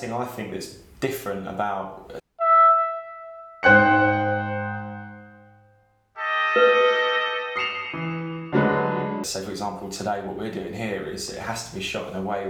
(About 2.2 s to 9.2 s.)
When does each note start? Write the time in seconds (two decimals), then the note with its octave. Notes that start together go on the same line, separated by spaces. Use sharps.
2.40 E5
3.63 G#2 C5 G5 F#6 C#7
6.17 G4 A4 D#5
6.56 B4
7.56 D#6 C7 C#7 E7 F7
7.93 E3
8.52 D3 F#3 G#3 B4